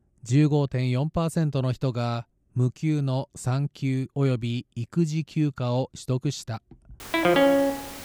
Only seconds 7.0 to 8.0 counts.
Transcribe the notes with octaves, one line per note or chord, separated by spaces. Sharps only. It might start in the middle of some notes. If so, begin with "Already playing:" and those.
E4
F3
C#4